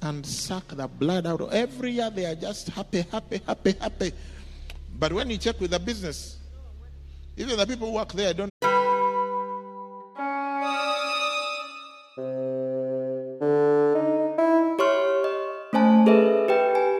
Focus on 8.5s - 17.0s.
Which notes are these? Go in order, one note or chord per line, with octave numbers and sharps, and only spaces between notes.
G3 B4
C#4
D5 D#6 E6
C3
D3
D#4
E4
G4 C#5 C6 C#6 F6
D#5
A3 C#4 C5 G#5 A5
G#4 A4 B4 D#5 E5
G4 B4 G5
G#5